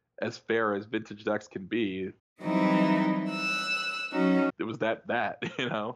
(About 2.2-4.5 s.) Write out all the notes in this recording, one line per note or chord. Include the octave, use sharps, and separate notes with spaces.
E3 F#3 G3 C4 D#4 E4
E6 F#6
F#3 C#4 D#4 F#4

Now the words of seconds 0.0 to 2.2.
as fair as vintage decks can be.